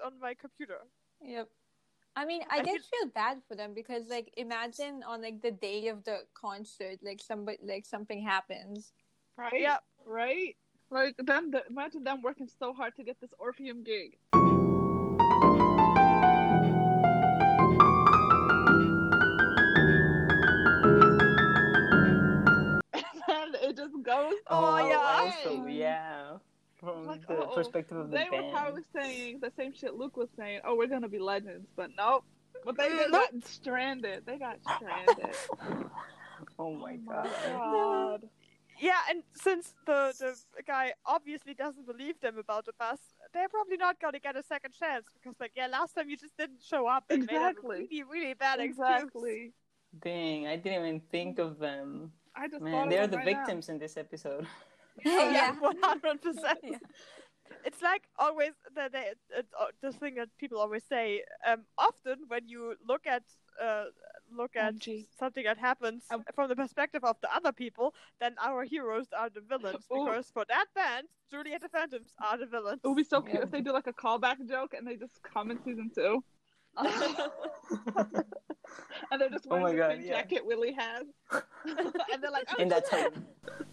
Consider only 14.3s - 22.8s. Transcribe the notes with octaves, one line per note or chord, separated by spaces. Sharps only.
F#1 F2 C3 E3 G3 C#6
A#5
B5
A#1 G#2 F3 A#3 D4 C6
B5
A5
G5
F#5
E1 E2 B2 F#3
F5
F#5
G5
F1 E2 B2 F#3 C6
D6
C#6
D6
D#6
E6
F6
A1 G2 E3 F6
F6
F#6
G6
G#6
F1 D#2 D#3 F#3 A6
G#6
G6
F#6
F6
E2 C#3 F3 G#3 E6
E6
G#6
A6
G#6
G6
G#1 F#2 D3 F6
F6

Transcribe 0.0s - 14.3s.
on my computer." Yep. I mean, I, I did feel bad for them because, like, imagine on like the day of the concert, like somebody, like something happens. Right? Yep. Right? Like then the, imagine them working so hard to get this Orpheum gig.